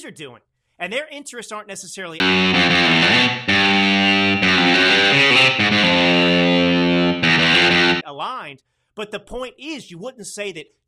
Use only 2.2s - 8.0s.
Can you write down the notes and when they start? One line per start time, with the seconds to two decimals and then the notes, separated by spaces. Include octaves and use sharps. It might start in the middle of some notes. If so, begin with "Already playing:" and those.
Already playing: F#2
2.54 F2
2.70 F2
2.86 E2
3.02 F2
3.13 B2
3.49 G2
4.42 F#2
4.57 F2
4.74 F#2
4.89 G2
5.12 C#3
5.30 B2
5.36 C3
5.59 G#2
5.71 G#2
5.83 F2
7.23 E2
7.39 E2
7.54 F2
7.71 F2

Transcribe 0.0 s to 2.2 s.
are doing. And their interests aren't necessarily